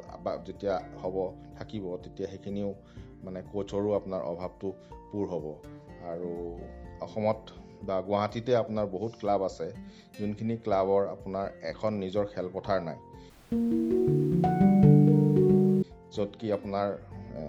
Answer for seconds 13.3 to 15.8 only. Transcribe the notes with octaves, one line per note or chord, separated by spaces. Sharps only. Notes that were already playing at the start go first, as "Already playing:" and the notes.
A#3
E4
F#4
D3
F3
F#5
G3
D3
A#4
F#4
G3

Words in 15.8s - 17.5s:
য'ত কি আপোনাৰ